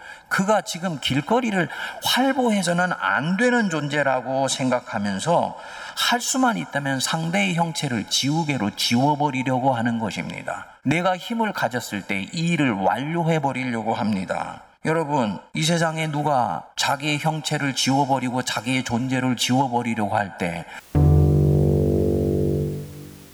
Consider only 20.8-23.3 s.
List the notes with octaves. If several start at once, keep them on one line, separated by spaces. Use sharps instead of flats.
G1 E2 D3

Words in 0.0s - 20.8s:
그가 지금 길거리를 활보해서는 안 되는 존재라고 생각하면서 할 수만 있다면 상대의 형체를 지우개로 지워버리려고 하는 것입니다. 내가 힘을 가졌을 때 이 일을 완료해 버리려고 합니다. 여러분, 이 세상에 누가 자기의 형체를 지워버리고 자기의 존재를 지워버리려고 할 때